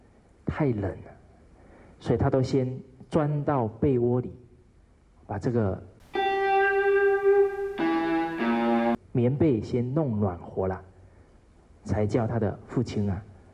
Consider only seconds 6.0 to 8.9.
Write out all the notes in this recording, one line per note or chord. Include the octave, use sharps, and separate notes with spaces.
G4
E3
A#2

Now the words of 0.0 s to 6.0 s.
太冷了，所以他都先钻到被窝里，把这个